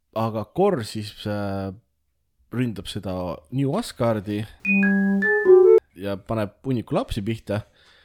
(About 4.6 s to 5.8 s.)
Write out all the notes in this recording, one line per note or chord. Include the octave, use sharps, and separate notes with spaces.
G3 D#7
G#6
G#4 A6
F#4 G4
A4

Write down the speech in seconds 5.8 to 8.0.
ja paneb hunniku lapsi pihta